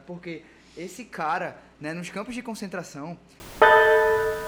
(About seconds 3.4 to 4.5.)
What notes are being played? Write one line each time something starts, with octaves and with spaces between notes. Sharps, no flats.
A4 D#5 B5 F#6 G6 A6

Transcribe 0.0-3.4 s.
Porque esse cara, né, nos campos de concentração,